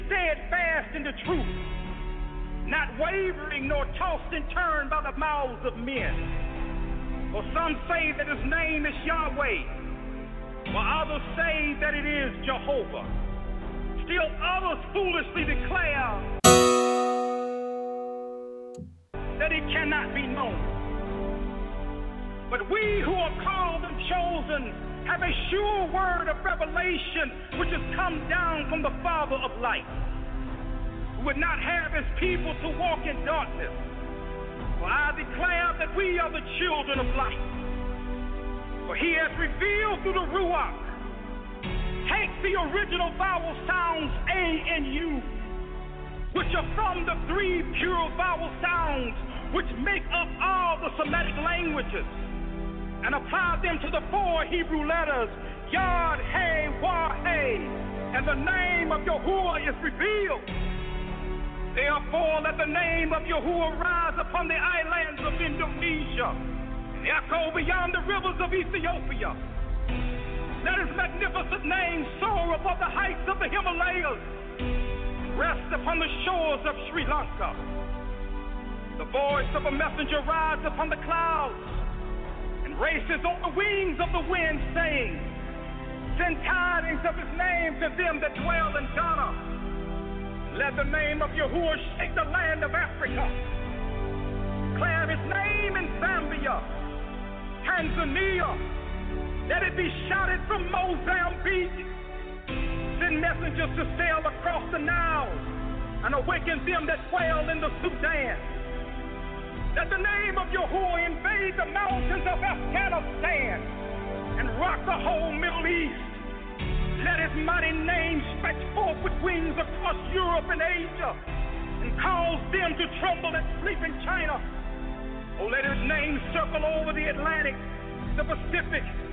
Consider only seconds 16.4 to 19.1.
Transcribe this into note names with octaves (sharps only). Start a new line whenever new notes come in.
B3 F#4 D#5 E5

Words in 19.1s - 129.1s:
that it cannot be known. But we who are called and chosen have a sure word of revelation which has come down from the Father of light, who would not have his people to walk in darkness. For I declare that we are the children of light. For he has revealed through the Ruach. Take the original vowel sounds A and U, which are from the three pure vowel sounds which make up all the Semitic languages and apply them to the four Hebrew letters Yod, Hey, Wah, Hey, and the name of Yahuwah is revealed. Therefore, let the name of Yahuwah rise upon the islands of Indonesia and echo beyond the rivers of Ethiopia. Let his magnificent name soar above the heights of the Himalayas, rest upon the shores of Sri Lanka. The voice of a messenger rides upon the clouds races on the wings of the wind, saying, Send tidings of his name to them that dwell in Ghana. Let the name of Yahuwah shake the land of Africa. Declare his name in Zambia, Tanzania. Let it be shouted from Mozambique. Send messengers to sail across the Nile and awaken them that dwell in the Sudan. Let the name of Yahuwah invade the mountains of Afghanistan and rock the whole Middle East. Let his mighty name stretch forth with wings across Europe and Asia and cause them to tremble and sleep in China. Oh, let his name circle over the Atlantic, the Pacific,